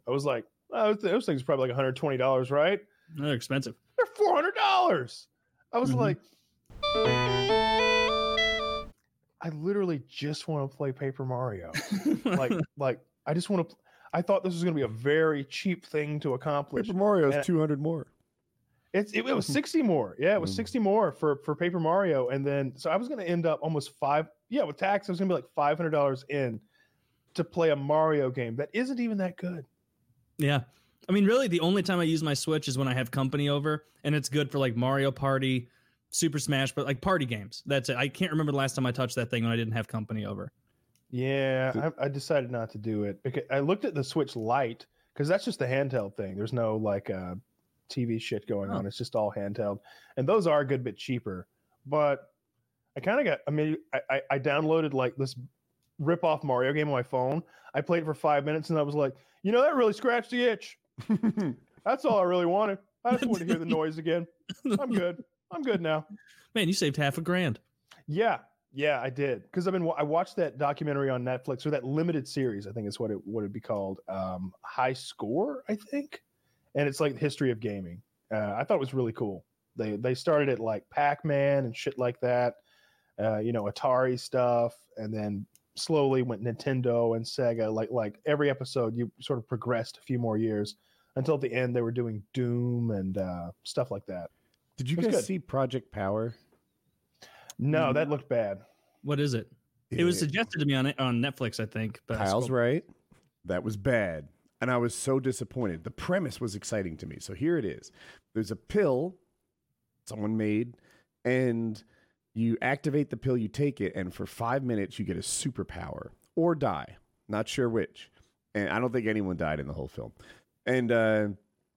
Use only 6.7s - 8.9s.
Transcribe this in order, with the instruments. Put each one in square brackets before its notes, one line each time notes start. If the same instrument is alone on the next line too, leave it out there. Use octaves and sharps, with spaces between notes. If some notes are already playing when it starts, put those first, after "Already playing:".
[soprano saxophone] D5
[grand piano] A3
[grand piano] B2 B3 [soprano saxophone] B4
[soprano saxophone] G4
[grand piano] A3 [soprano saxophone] A4
[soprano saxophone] B4
D5
E5
D5